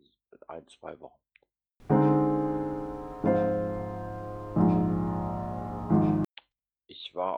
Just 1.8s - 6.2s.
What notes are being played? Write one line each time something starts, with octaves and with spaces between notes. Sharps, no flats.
D3 G#3 C4 D#4
G#2 F3 C4 F4 C5
A#1 G#2 F3
G#1 G#2 F3